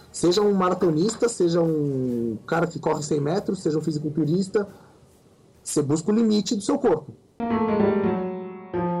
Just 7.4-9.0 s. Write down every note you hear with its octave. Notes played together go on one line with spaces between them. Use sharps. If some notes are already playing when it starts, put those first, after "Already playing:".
Already playing: A#3
A3
G#3
G3
F#3
F3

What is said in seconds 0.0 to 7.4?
seja um maratonista, seja um cara que corre 100 metros, seja um fisiculturista, você busca o limite do seu corpo.